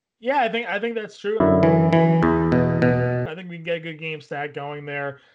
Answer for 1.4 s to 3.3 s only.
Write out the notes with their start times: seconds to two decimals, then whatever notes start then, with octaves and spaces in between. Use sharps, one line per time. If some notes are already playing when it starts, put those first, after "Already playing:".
Already playing: F#2 D3 E4
1.63 E3
1.93 E3
2.23 E2
2.52 B2
2.82 B2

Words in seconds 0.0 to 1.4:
Yeah, I think I think that's true.